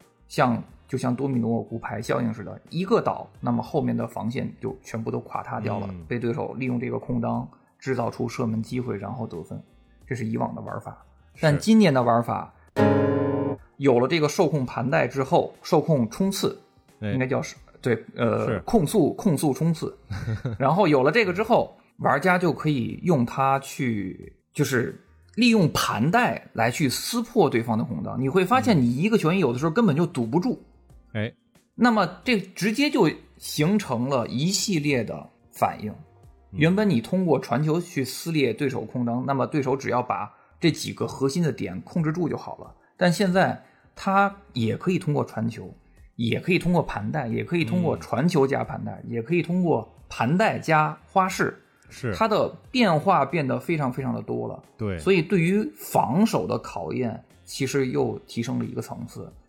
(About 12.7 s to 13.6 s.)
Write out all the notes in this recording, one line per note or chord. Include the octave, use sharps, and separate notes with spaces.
G#2 B2 D3 G#3 C#4